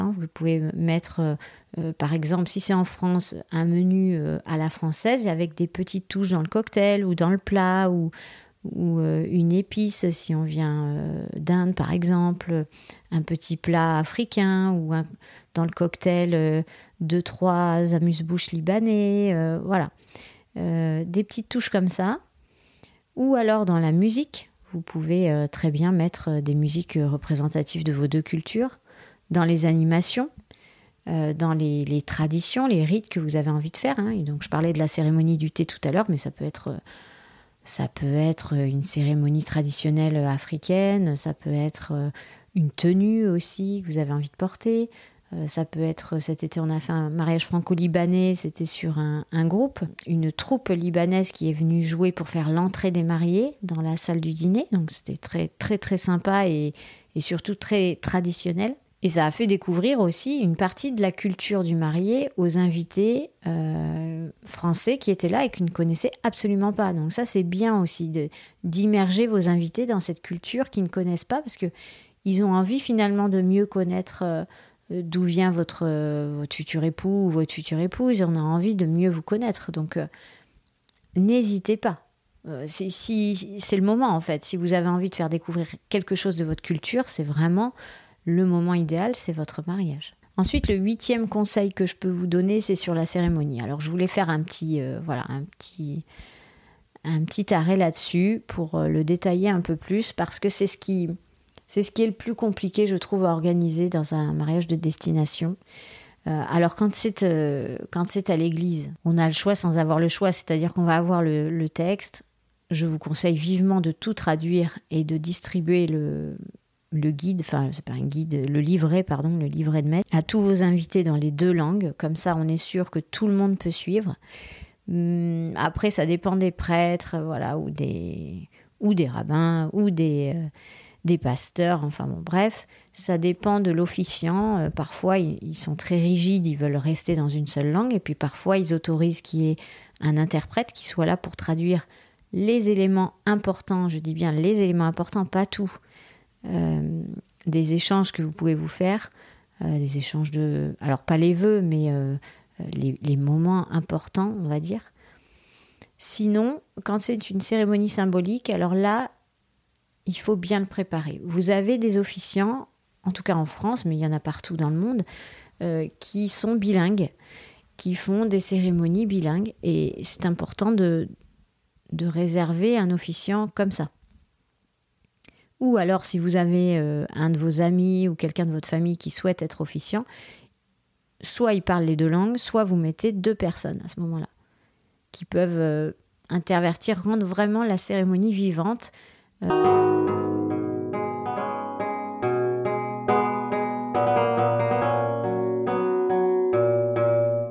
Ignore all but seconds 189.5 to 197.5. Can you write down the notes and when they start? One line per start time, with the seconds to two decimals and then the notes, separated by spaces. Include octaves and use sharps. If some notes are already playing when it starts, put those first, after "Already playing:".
Already playing: D#3 D#4 F#4
189.64 G#2 B3
190.07 G#2
190.50 B2
190.93 G#3
191.26 B3
191.36 G#3 C#4
191.80 G#3
192.22 B2
192.65 G#3
193.08 G#3 B3
193.52 G#3
193.94 A#2 B3
194.07 B3
194.16 A#3
194.37 A#2 B3
194.59 A#3
194.71 B3
194.81 A#2 C#4
195.24 F#3
195.67 F#3 B3
196.10 F#3
196.53 A#2
196.96 A#2